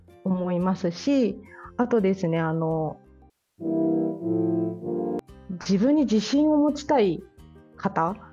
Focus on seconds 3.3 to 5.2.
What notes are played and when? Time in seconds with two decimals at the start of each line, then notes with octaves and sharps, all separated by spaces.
3.59 G2 E3 G3 A#3 E4
4.21 A2 F3 A3 E4
4.81 G2 D3 F3 A#3 F4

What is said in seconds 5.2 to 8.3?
自分に自信を持ちたい方、